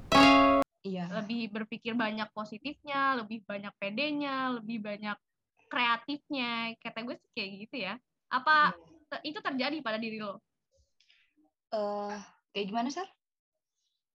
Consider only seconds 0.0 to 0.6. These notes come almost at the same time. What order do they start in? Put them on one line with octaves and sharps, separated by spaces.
E5 C#4 G#4 C#5 F5